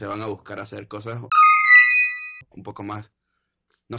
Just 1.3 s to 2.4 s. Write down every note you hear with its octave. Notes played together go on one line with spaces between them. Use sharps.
D#6
C7
C7
B6
D#7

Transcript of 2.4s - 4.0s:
un poco más no